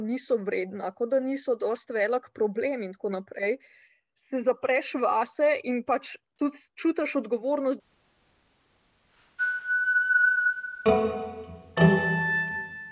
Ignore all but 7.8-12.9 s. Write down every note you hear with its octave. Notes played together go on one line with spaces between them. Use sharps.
F#6
A3 B3
E3 G3 A5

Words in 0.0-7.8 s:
niso vredna, kot da niso dost velik problem, in tako naprej, se zapreš vase in pač tudi čutiš odgovornost,